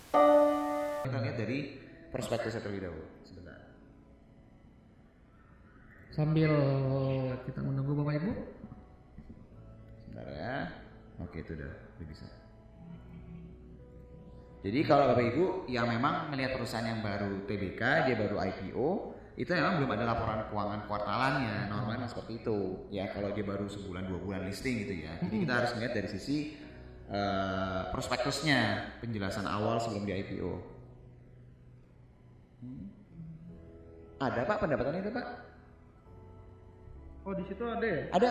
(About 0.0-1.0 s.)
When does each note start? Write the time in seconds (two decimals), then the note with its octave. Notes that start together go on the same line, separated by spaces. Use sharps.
0.14 D4 D#5 F#5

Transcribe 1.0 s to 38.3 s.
kita lihat dari prospektusnya terlebih dahulu. Sebentar. sambil kita menunggu Bapak Ibu. Sebentar ya. Oke itu udah, udah bisa. Jadi kalau Bapak Ibu yang memang melihat perusahaan yang baru TBK, dia baru IPO, itu memang belum ada laporan keuangan kuartalannya. Normalnya seperti itu. Ya kalau dia baru sebulan dua bulan listing gitu ya. Jadi kita harus melihat dari sisi eh, prospektusnya, penjelasan awal sebelum di IPO. Hmm. Ada Pak pendapatannya itu Pak? Oh di situ ada ya? Ada